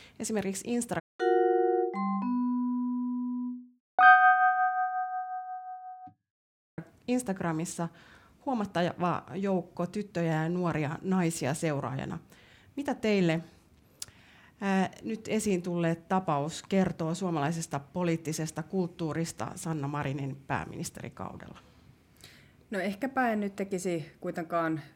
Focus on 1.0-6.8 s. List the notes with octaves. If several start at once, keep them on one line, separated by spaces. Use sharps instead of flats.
F4 F#4 A#4 F#5
G3 C6
B3
F#5 D#6 G6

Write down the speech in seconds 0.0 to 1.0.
esimerkiksi